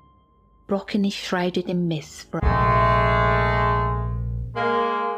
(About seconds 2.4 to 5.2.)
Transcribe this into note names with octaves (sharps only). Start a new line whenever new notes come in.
A#1 C3 G#3 A3
G#3 A#3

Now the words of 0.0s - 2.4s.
Brocken is shrouded in mist for